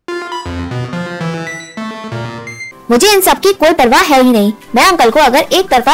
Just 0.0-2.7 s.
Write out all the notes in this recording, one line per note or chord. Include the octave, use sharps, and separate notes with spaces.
F4
B5
F2
B2
F3
E3
B6
A3
A#2
C7